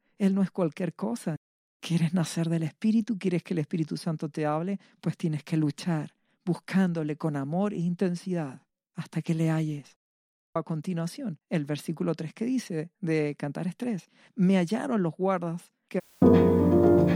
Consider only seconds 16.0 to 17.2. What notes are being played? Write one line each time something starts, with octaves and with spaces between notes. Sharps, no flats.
F#2 F3 G#3 B3
D4
D4 F4
F4 G#4
D3 F3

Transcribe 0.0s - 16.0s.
Él no es cualquier cosa. ¿Quieres nacer del Espíritu? ¿Quieres que el Espíritu Santo te hable? Pues tienes que luchar, buscándole con amor e intensidad hasta que le halles. A continuación, el versículo 3 que dice de Cantares 3, me hallaron los guardas que